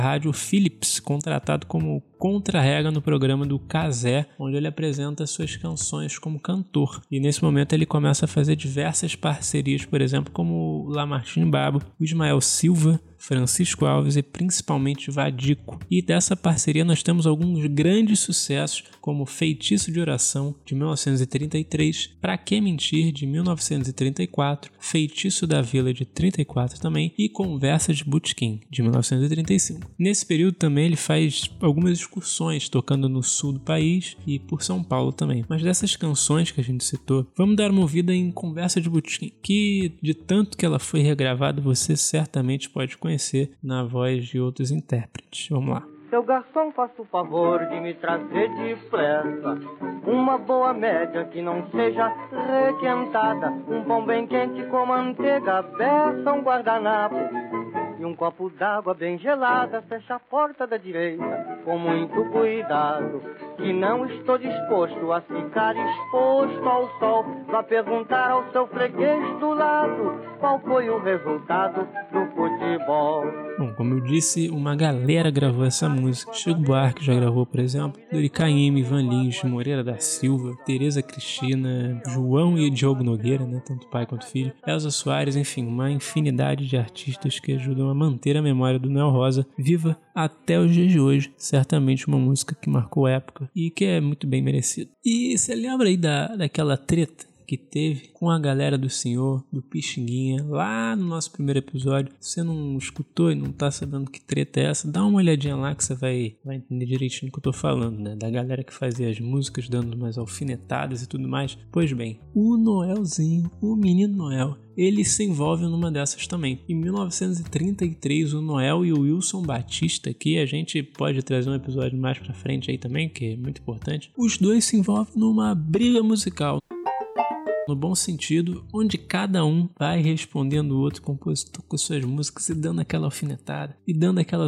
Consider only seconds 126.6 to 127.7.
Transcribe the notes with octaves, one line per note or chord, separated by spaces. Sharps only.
F4
C5 G5 A#5
A4
D5 F5 A5
D#4
A4 D#5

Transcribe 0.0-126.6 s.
rádio Philips, contratado como contra-rega no programa do Casé, onde ele apresenta suas canções como cantor. E nesse momento ele começa a fazer diversas parcerias, por exemplo, como o Lamartine Babo, o Ismael Silva, Francisco Alves e principalmente Vadico. E dessa parceria nós temos alguns grandes sucessos, como Feitiço de Oração, de 1933, Pra Que Mentir, de 1934, Feitiço da Vila, de 34 também, e Conversa de Butkin, de 1935. Nesse período também ele faz algumas excursões, tocando no sul do país e por São Paulo também. Mas dessas canções que a gente citou, vamos dar uma ouvida em Conversa de Butkin, que de tanto que ela foi regravada, você certamente pode conhecer conhecer na voz de outros intérpretes. Vamos lá. Seu garçom, faça o favor de me trazer depressa uma boa média que não seja requentada, um pão bem quente com manteiga, beça, um guardanapo e um copo d'água bem gelada. Fecha a porta da direita com muito cuidado, que não estou disposto a ficar exposto ao sol. Vá perguntar ao seu freguês do lado qual foi o resultado do futebol. Bom, como eu disse, uma galera gravou essa música. Chico Buarque já gravou, por exemplo, Dori Caymmi, Ivan Lins, Moreira da Silva, Tereza Cristina, João e Diogo Nogueira, né, tanto pai quanto filho, Elza Soares, enfim, uma infinidade de artistas que ajudam a manter a memória do Noel Rosa viva até os dias de hoje. Certamente uma música que marcou época e que é muito bem merecida. E você lembra aí da, daquela treta que teve com a galera do Senhor, do Pixinguinha, lá no nosso primeiro episódio. Se você não escutou e não tá sabendo que treta é essa, dá uma olhadinha lá que você vai, vai entender direitinho o que eu tô falando, né? Da galera que fazia as músicas dando umas alfinetadas e tudo mais. Pois bem, o Noelzinho, o menino Noel, ele se envolve numa dessas também. Em 1933, o Noel e o Wilson Batista, que a gente pode trazer um episódio mais pra frente aí também, que é muito importante, os dois se envolvem numa briga musical,